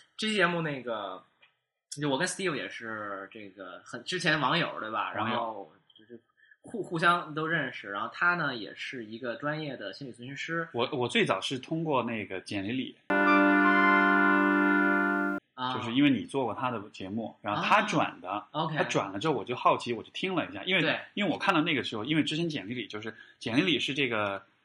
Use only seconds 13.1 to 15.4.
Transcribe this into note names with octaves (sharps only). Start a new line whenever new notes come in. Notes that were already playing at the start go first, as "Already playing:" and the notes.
Already playing: G3 D4 F4
D6
C6